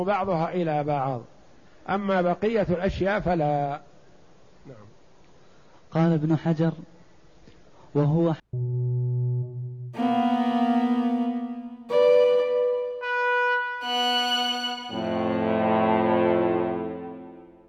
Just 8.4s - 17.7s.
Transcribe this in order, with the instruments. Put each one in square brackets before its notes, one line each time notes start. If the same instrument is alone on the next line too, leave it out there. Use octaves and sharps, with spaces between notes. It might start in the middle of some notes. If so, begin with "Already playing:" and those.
[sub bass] B2
[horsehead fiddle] A#3 B3
[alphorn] B4 [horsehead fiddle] D5
[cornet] B4
[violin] B3 F#6
[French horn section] F2 A2